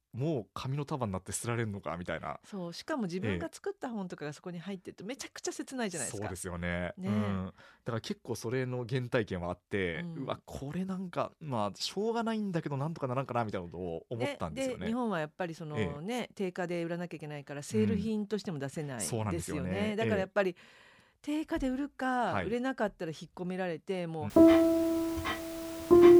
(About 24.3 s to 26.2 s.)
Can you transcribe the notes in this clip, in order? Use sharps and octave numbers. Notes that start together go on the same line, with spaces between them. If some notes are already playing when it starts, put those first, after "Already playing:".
E4
F4
F4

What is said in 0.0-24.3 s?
もう紙の束になって捨てられるのかみたいな。そうしかも自分が作った本とかがそこに入ってるとめちゃくちゃ切ないじゃないですか。そうですよね。ねうん、だから結構それの原体験はあって、ううんわこれなんかまあしょうがないんだけどなんとかならんかなみたいなことを思ったんですよね。日本はやっぱりその、えね定価で売らなきゃいけないからセール品としても出せないそうなんでですすよね。よね。ええだからやっぱり、定価で売るか、はい。売れなかったら引っ込められてもううん。